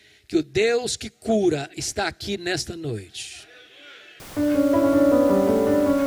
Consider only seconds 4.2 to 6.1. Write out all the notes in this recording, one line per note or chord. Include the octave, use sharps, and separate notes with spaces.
D4
C#4
E4
C#4
D4
B3
G3
A3
D4
C#4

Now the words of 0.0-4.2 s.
que o Deus que cura está aqui nesta noite.